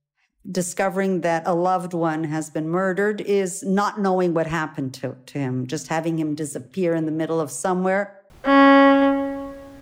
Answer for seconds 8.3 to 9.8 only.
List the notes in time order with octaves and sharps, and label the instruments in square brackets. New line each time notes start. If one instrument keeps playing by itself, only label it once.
[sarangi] C#4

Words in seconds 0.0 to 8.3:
discovering that a loved one has been murdered is not knowing what happened to, to him, just having him disappear in the middle of somewhere.